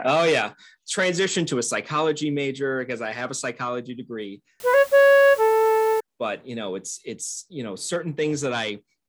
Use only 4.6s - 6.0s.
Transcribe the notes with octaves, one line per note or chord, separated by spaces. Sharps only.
B4
C#5
C#5
A4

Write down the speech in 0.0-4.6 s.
Oh yeah. Transition to a psychology major because I have a psychology degree.